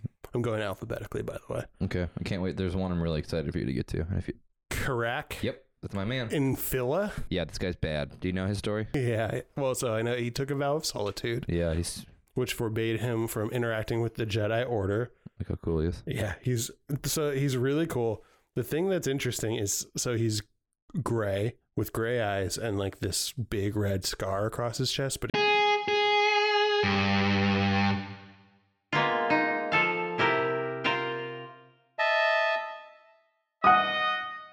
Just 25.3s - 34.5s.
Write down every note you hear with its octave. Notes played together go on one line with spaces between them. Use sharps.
G#4
G#4
G2
G#3 A#3 B3 F4
D#4
F3 A4 F5
C3 E4 G4 A#4
F4 A#4 C5 F5 G5
D#5 E5 A5
D#5 F#5 D#6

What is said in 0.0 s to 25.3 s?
I'm going alphabetically, by the way. Okay. I can't wait. There's one I'm really excited for you to get to. And if you, Kirak yep. That's my man. Infil'a. Yeah. This guy's bad. Do you know his story? Yeah, well, so I know he took a vow of solitude, Yeah. He's which forbade him from interacting with the Jedi Order. look how cool he is. Yeah, he's so he's really cool. The thing that's interesting is so he's gray with gray eyes and like this big red scar across his chest, but